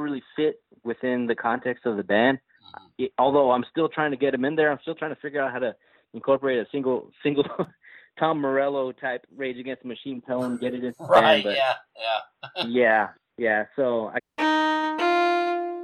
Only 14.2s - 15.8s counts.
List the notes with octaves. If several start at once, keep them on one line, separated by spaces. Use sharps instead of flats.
D#4
F4